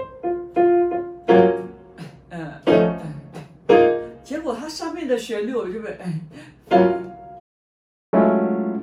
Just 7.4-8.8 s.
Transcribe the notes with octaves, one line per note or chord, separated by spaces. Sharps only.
F#3 G#3 A3 C#4 E4 F4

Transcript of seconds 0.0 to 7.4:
嗯嗯，结果它上面的旋律，我就会，嗯嗯